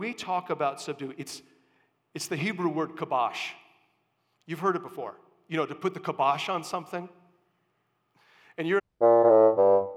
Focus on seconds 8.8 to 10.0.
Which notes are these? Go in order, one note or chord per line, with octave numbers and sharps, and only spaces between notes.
A#2
A#2
A2
G2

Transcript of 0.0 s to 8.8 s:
we talk about subdue, it's, it's the Hebrew word kabosh. You've heard it before. You know, to put the kibosh on something. And you're